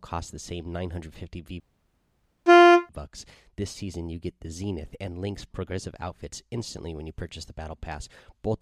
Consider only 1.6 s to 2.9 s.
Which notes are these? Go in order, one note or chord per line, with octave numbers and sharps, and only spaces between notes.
F4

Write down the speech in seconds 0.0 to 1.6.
costs the same 950 V